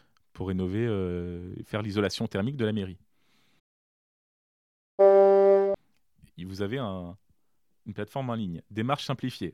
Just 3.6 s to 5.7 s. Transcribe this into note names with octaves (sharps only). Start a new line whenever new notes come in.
G3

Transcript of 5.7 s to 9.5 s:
Et vous avez un, une plateforme en ligne, démarche simplifiée.